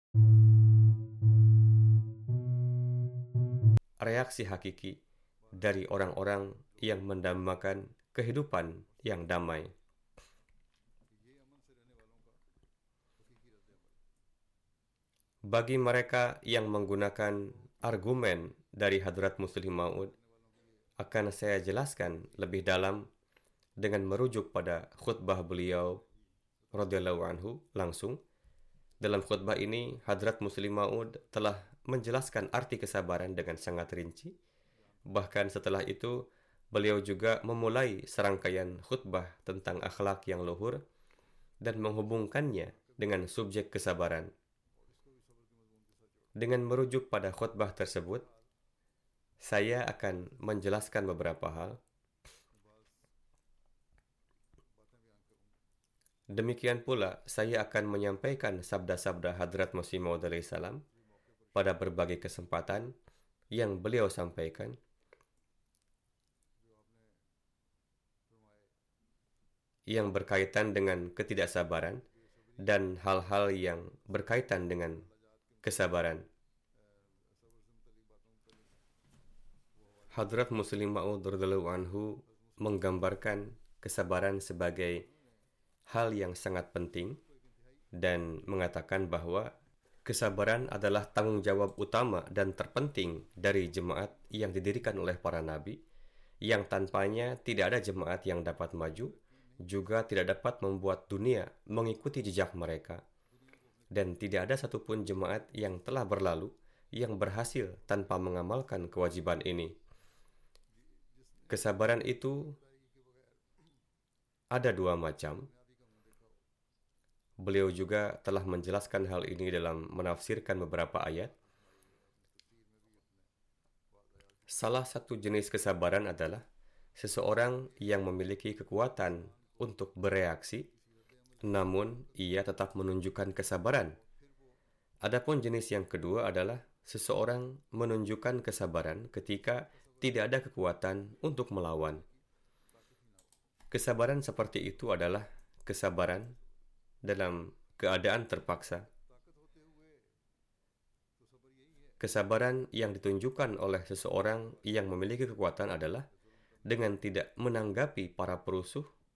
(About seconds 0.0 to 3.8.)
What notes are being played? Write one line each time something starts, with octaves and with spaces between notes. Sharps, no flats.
A2
A2
B2
B2
A2